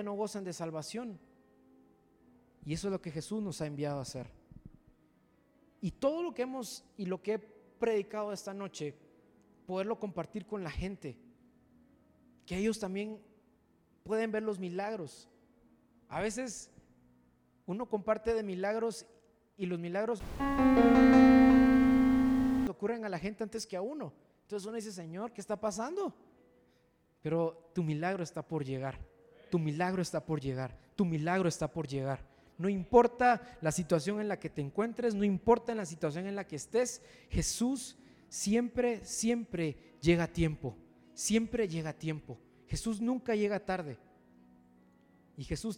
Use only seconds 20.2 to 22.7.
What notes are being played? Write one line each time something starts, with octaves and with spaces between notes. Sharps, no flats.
C#4
C4
A#3
C4
C4
C4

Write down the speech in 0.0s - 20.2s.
no gozan de salvación. Y eso es lo que Jesús nos ha enviado a hacer. Y todo lo que hemos y lo que he predicado esta noche, poderlo compartir con la gente. Que ellos también pueden ver los milagros. A veces uno comparte de milagros y los milagros